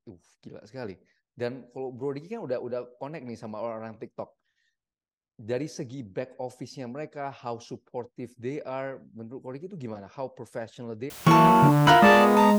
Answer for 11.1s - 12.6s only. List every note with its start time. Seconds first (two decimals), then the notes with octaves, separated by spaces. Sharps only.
11.27 E3 F#3 A#3 E4 A5 C#6
11.62 D3
11.87 E4 F4 A#4 F#5 B5
12.02 G#3 B3 D5 A5 D#6
12.37 A5 A#5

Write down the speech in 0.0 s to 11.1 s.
uh, gila sekali. Dan kalau Bro Diki kan udah udah connect nih sama orang-orang TikTok. Dari segi back office-nya mereka, how supportive they are, menurut Bro Diki itu gimana? How professional they